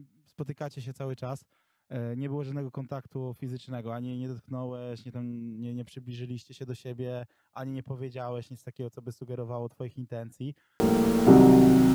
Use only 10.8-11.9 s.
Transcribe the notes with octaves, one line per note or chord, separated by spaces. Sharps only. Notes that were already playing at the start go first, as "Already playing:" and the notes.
Already playing: A#1 A2 G3 A#3
C2 C3 D#3 F#3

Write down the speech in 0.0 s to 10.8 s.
spotykacie się cały czas, nie było żadnego kontaktu fizycznego, ani nie dotknąłeś, nie, tam, nie, nie przybliżyliście się do siebie, ani nie powiedziałeś nic takiego, co by sugerowało twoich intencji.